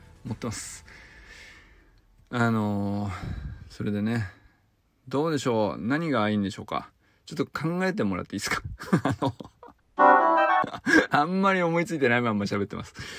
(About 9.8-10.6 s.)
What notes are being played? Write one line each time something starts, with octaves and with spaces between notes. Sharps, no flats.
G3 C4 D4 F#4
E4
D#5 G5 E6
F#5 A5 C#6